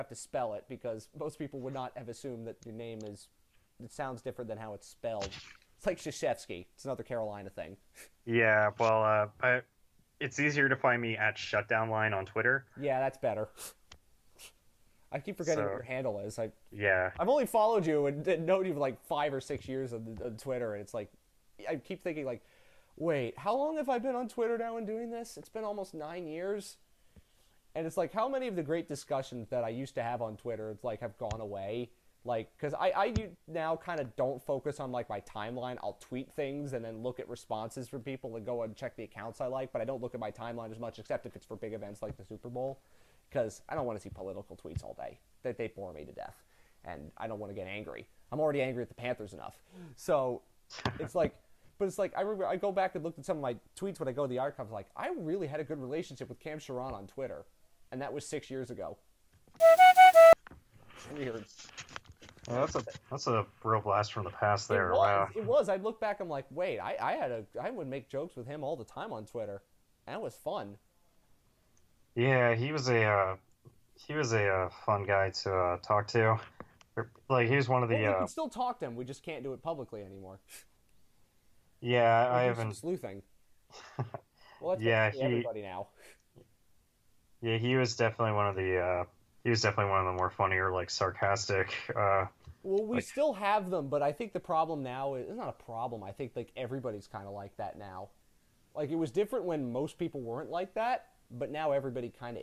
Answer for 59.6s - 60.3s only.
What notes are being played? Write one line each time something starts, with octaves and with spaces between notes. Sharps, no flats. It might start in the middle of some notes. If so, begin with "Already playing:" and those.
E5
F#5
F#5
E5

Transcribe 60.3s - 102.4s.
It's weird. Yeah, that's a that's a real blast from the past there. It was. Wow. It was. I look back. I'm like, wait. I, I had a. I would make jokes with him all the time on Twitter. And it was fun. Yeah, he was a uh, he was a uh, fun guy to uh, talk to. Like he was one of the Well, we uh, can still talk to him. We just can't do it publicly anymore. yeah. I We do some haven't. sleuthing. Well, that's Yeah, he- everybody now. Yeah, he was definitely one of the uh, he was definitely one of the more funnier like sarcastic. Uh, Well, we Like- still have them, but I think the problem now is it's not a problem. I think like everybody's kind of like that now. Like it was different when most people weren't like that, but now everybody kind of